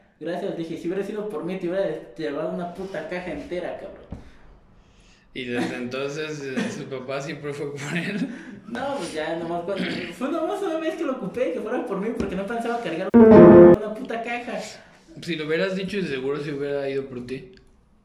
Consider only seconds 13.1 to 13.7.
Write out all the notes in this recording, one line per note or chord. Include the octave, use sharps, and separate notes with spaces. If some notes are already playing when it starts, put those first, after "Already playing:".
A#3
A3
G#3
F3
E3
F3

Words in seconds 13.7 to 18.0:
una puta caja. Si lo hubieras dicho, seguro se hubiera ido por ti.